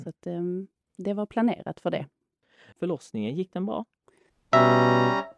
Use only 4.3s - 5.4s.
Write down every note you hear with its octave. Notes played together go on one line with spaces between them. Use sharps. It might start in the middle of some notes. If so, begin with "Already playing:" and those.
B2 G3 C#4 E5 A#5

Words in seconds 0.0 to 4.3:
Så att, ehm, det var planerat för det. Förlossningen, gick den bra?